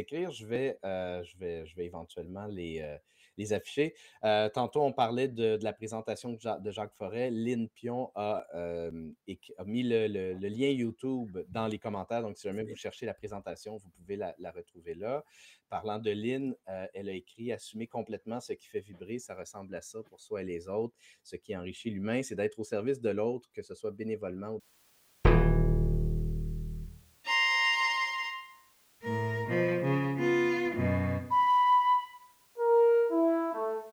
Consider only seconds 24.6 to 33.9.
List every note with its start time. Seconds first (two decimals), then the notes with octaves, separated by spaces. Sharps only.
25.24 D#1 E3
27.26 A#5 C6
29.03 A2 A#4
29.47 B2 F3
29.82 C#3
30.18 B3 F4
30.75 F#2 B2
31.31 B5
32.59 A#4
33.11 E4
33.54 A3